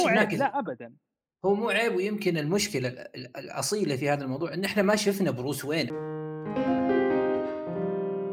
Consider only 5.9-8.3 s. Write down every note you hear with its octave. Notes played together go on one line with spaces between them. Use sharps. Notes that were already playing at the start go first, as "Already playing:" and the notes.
Already playing: D#3
G#3
C4
F4
F4
G4
D#4
F3
G3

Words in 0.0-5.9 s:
مو عيب. لا ابدا. هو مو عيب ويمكن المشكلة الأصيلة في هذا الموضوع إن إحنا ما شفنا بروس وين